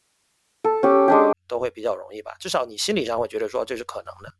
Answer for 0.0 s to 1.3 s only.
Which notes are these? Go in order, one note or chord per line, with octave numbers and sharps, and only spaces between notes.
A4
C#4 G4
G#3 D4 G4